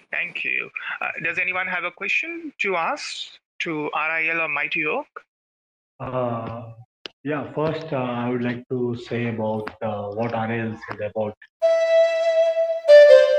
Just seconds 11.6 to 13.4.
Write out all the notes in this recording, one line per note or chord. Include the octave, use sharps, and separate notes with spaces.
E5
D5
C5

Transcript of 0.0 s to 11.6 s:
Thank you. Uh, does anyone have a question to ask to RIL or Mighty Oak? Uh, Yeah, first uh, I would like to say about uh, what RIL said about.